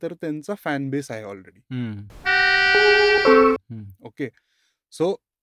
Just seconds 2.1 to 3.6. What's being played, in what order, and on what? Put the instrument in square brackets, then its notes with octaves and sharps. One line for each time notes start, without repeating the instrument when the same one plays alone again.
[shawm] G4 [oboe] F#5 [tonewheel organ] A#6
[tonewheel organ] G#4
[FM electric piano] C4 A4 C5 [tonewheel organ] C#6 E6